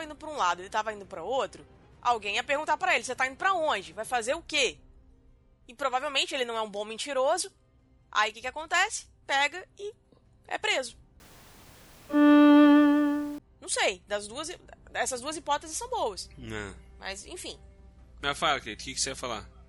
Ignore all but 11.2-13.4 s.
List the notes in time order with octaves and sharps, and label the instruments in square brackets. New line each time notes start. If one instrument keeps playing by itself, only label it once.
[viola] D4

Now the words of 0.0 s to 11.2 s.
indo pra um lado e ele tava indo pra outro, alguém ia perguntar para ele, você tá indo pra onde? Vai fazer o quê? E provavelmente ele não é um bom mentiroso. Aí o que que acontece? Pega e é preso.